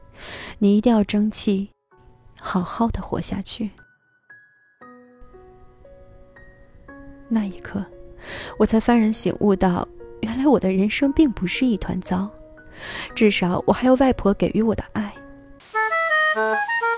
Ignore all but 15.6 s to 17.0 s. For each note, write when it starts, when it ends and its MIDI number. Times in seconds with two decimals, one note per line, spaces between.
15.74 15.87 69
15.91 16.08 76
16.10 16.32 75
16.35 16.53 57
16.53 16.63 80
16.68 16.79 82
16.82 16.93 70